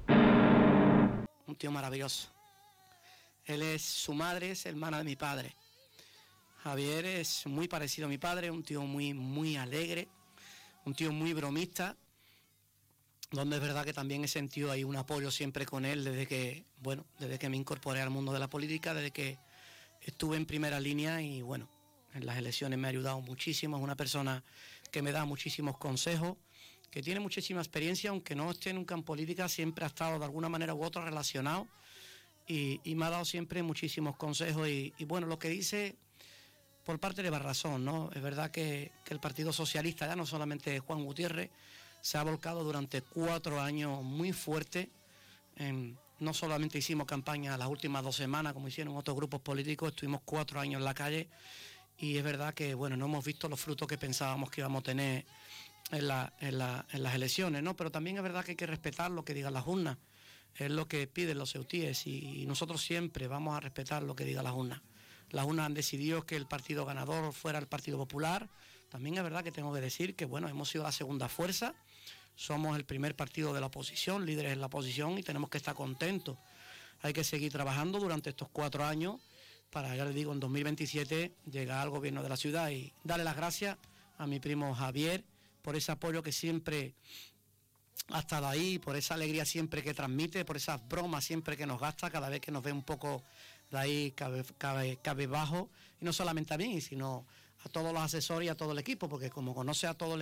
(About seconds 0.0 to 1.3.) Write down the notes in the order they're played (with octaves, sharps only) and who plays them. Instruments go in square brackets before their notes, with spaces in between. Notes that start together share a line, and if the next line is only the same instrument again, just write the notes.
[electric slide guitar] A#2 D3 G3 G#3 A#3